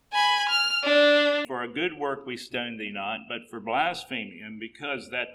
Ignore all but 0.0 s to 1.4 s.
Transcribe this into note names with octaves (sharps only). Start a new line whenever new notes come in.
G#5 B5
F6
D4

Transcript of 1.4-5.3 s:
For a good work we stone thee not, but for blasphemy, and because that